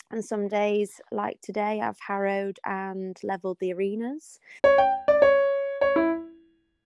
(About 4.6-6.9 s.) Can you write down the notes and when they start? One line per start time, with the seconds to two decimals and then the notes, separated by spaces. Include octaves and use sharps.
4.64 C#5
4.78 G5
5.08 D5
5.22 C#5
5.81 C#5
5.96 E4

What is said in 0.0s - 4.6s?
And some days, like today, I've harrowed and leveled the arenas.